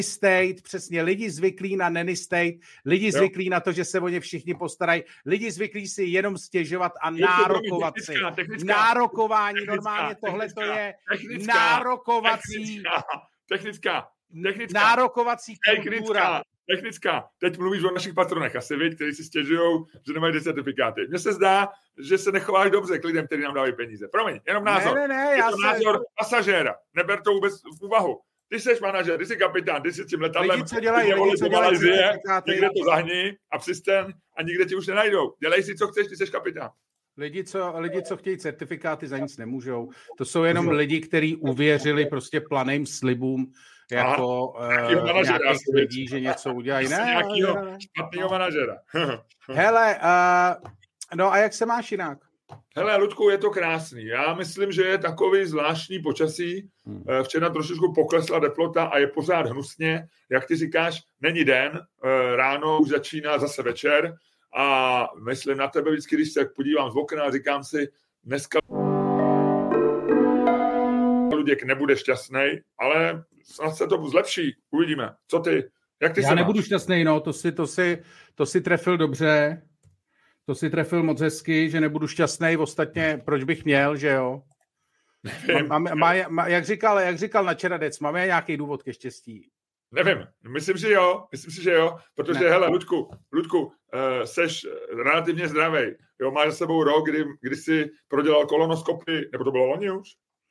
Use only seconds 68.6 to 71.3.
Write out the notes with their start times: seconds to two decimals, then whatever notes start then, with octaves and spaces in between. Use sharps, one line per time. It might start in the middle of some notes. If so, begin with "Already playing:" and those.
68.72 D3 G3 B3
69.19 D#5
69.71 F4 A4
70.09 B3 D4 A4
70.47 F5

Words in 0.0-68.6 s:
state, přesně lidi zvyklí na nanny state, lidi jo. zvyklí na to, že se o ně všichni postarají, lidi zvyklí si jenom stěžovat a nárokovat si. Nárokování, technická, normálně tohle to je technická, nárokovací. Technická, technická, technická, nárokovací kultura. Technická, technická. Teď mluvíš o našich patronech asi, vy, kteří si stěžují, že nemají certifikáty. Mně se zdá, že se nechováš dobře k lidem, kteří nám dávají peníze. Promiň, jenom názor. Ne, ne, ne, je to se... názor pasažéra. Neber to vůbec v úvahu. Ty jsi manažer, ty jsi kapitán, ty jsi tím letadlem. Lidi, co dělají, lidi, co dělají, Malézie, někde to zahní a přisten a nikde ti už nenajdou. Dělej si, co chceš, ty jsi kapitán. Lidi co, lidi, co chtějí certifikáty, za nic nemůžou. To jsou jenom lidi, kteří uvěřili prostě planým slibům, jako uh, nějakých lidí, že něco udělají. Ne, nějakýho špatného manažera. Hele, uh, no a jak se máš jinak? Hele, Ludku, je to krásný. Já myslím, že je takový zvláštní počasí. Hmm. Eh, včera trošičku poklesla teplota a je pořád hnusně. Jak ty říkáš, není den, eh, ráno už začíná zase večer a myslím na tebe vždycky, když se podívám z okna a říkám si, dneska